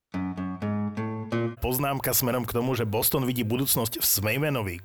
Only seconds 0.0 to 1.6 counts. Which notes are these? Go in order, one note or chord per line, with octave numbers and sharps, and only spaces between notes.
F#2
F#2
G#2
A2
A#2